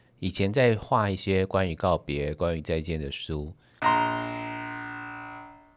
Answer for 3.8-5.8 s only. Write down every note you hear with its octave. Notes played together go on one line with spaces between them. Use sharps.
A#1 A#5 C6